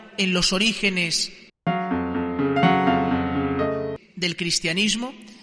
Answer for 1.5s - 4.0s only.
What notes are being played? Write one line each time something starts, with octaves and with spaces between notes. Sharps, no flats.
F#3 F5
F2
F2
C#3
F5
F#3 F#5
F2 F5
F2
C#3
A3 D#5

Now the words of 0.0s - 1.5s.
en los orígenes